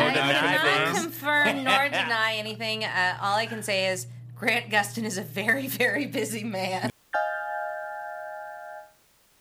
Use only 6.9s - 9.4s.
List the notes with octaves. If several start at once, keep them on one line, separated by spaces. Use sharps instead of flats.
D#5 F5 G#5 F6 G6 A6